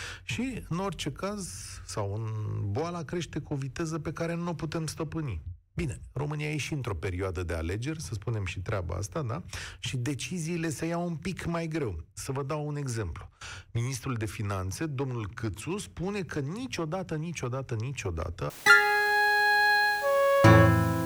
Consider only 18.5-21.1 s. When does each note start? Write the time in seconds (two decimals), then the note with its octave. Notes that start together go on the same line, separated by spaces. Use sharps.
18.66 G#4 G#5 F6 A6 B6
20.04 C#5
20.44 F2 A2 E3 C4 E4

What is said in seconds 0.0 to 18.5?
Și, în orice caz, sau în boala crește cu o viteză pe care nu o putem stăpâni. Bine, România e și într-o perioadă de alegeri, să spunem și treaba asta, da? Și deciziile se iau un pic mai greu. Să vă dau un exemplu. Ministrul de Finanțe, domnul Câțu, spune că niciodată, niciodată, niciodată,